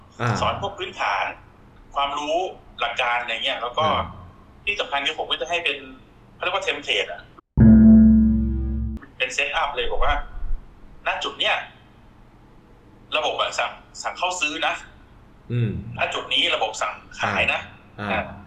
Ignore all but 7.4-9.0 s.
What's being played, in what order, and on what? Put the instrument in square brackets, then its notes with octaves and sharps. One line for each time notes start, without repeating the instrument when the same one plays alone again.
[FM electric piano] C2 A2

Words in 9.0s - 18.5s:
เป็น setup เลยบอกว่า ณจุดเนี้ยระบบอะสั่งสั่งเข้าซื้อนะอืมณจุดนี้ระบบสั่งขายนะอ่า